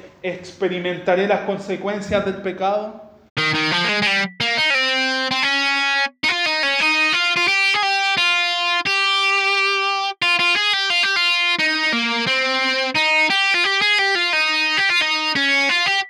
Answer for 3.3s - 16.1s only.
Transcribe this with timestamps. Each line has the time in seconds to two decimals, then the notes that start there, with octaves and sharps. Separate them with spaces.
3.38 D#3
3.55 D#3
3.72 F3
3.85 A#3
3.89 G#3
4.02 G#3
4.07 G3
4.41 A#3
4.58 D#4
4.70 C#4
4.75 C4
5.31 C4
5.43 C#4
6.24 D#4
6.28 F4
6.46 D#4
6.63 C#4
6.81 D#4
7.14 F4
7.37 F4
7.48 G4
7.74 G#4
7.83 G4
8.17 F4
8.86 G4
10.22 F4
10.39 F4
10.56 G#4
10.73 G4
10.90 F4
11.03 G4
11.16 F4
11.59 D#4
11.93 A#3
12.27 C4
12.96 D#4
13.30 G4
13.54 F4
13.64 G4
13.81 G#4
13.98 G4
14.15 F4
14.33 D#4
14.77 G4
14.89 F4
15.01 D#4
15.35 C#4
15.69 F4
15.86 G4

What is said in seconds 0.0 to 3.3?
experimentaré las consecuencias del pecado.